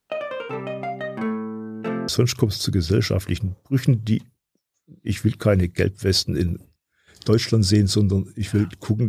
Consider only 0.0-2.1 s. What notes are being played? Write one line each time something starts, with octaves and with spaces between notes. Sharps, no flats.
D#5
D5
C5
A#4
C3 G3 A4
D#5
F5
D#5
A2 A3
C3 F3 A3